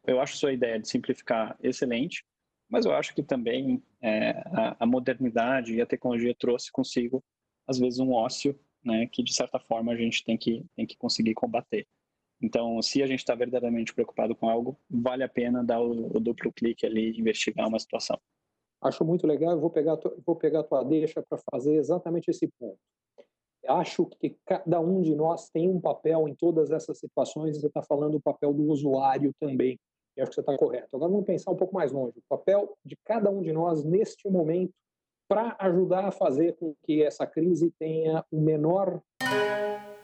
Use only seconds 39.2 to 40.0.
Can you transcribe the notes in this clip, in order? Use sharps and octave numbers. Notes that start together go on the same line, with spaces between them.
C4
B4
G#3